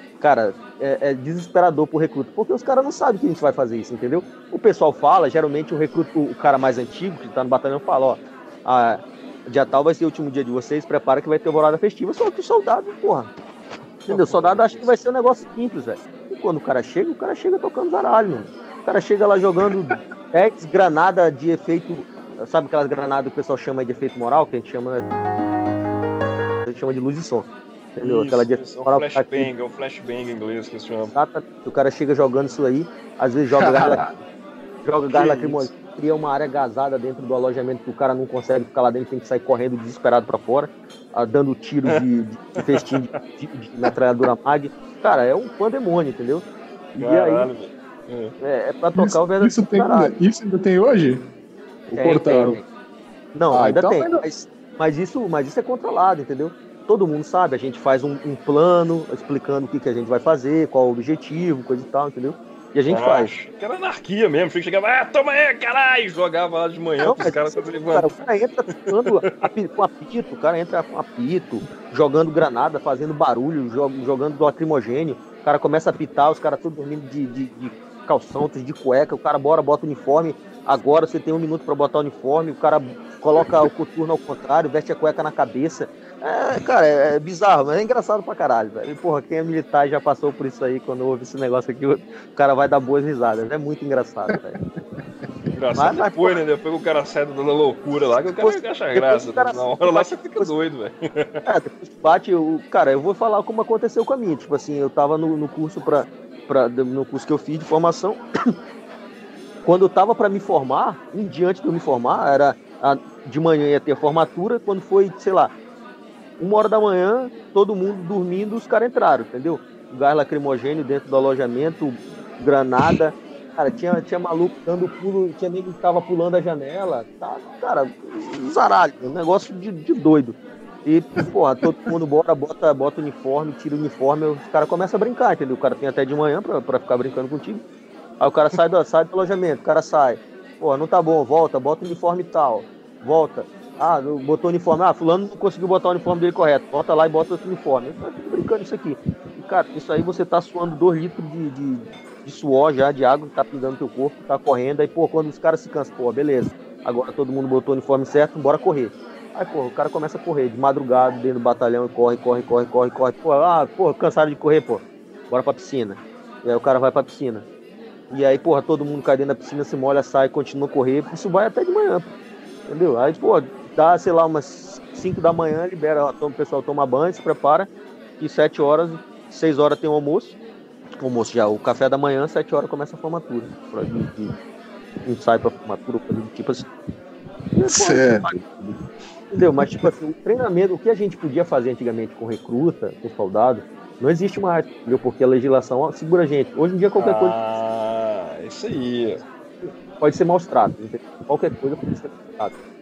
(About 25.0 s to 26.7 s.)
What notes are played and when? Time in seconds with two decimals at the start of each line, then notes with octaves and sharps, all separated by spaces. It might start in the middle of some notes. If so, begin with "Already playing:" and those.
Already playing: G#1 F#3 D#4 G#4
25.11 G#2 G#4
25.25 F#4
25.38 G#2 D#4
25.52 F#4
25.66 G#1 D#4
25.84 G#4
25.93 G#1
26.02 A#4
26.21 G#1 C#5
26.39 A#4
26.49 A#4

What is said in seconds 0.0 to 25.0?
cara, é, é, desesperador pro recruta, porque os caras não sabem que a gente vai fazer isso, entendeu? O pessoal fala, geralmente o recruta, o cara mais antigo, que tá no batalhão, fala, ó, a, dia tal vai ser o último dia de vocês, prepara que vai ter temporada festiva, só que o soldado, porra, entendeu? O soldado acha que vai ser um negócio simples, velho. E quando o cara chega, o cara chega tocando zaralho, mano. O cara chega lá jogando 10 granadas de efeito, sabe aquelas granadas que o pessoal chama de efeito moral, que a gente chama, a